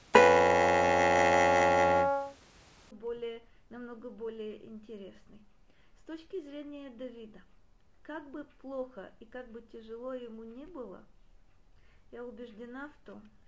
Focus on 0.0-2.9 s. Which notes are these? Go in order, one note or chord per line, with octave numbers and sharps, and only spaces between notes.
F2 C#4 B4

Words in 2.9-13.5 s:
более, намного более интересный. С точки зрения Давида, как бы плохо и как бы тяжело ему не было, я убеждена в том,